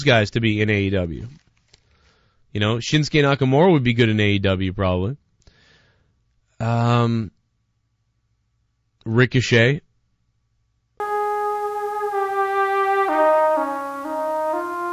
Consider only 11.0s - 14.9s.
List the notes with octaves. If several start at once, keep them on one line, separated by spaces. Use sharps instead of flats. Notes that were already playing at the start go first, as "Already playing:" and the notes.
Already playing: G#4
G4
D#4
C#4
D#4
F4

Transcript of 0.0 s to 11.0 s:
guys to be in AEW. You know, Shinsuke Nakamura would be good in AEW probably. Um, Ricochet.